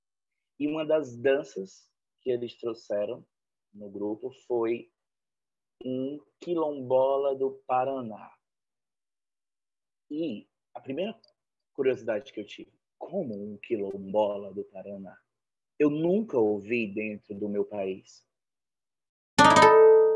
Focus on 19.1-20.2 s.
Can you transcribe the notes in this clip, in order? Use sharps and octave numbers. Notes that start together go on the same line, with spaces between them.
D4
D#4
E4
D#4
A4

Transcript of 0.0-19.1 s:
E uma das danças que eles trouxeram no grupo foi um quilombola do Paraná. E a primeira curiosidade que eu tive, como um quilombola do Paraná? Eu nunca ouvi dentro do meu país